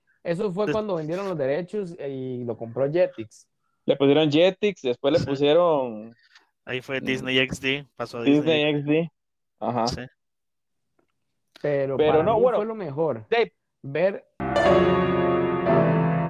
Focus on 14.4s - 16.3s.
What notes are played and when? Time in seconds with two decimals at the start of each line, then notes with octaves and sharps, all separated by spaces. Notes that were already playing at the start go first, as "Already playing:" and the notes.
Already playing: C2 A#2 C4
14.56 D5
14.64 F2 C#3 F#3 C#5 D#5
15.66 C#2 C3 E3 A3 D5 E5